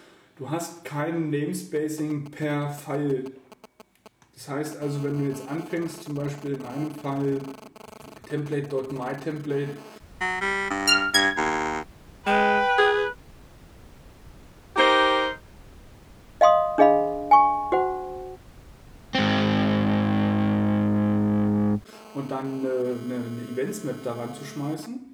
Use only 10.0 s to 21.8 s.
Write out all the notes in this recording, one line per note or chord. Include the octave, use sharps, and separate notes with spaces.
F#3
G3
G2
F6
G2 G#6
D#2
G#3 B4 G5
G#4
D#4 G4 A#4 C5
D#5 F5 C6 D#6
D4 G#4 D#5 F5 B5
G#5 C#6
F#4 C5 F#5
G#2 C4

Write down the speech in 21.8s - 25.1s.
und dann eine, eine, Events-Map daran zu schmeißen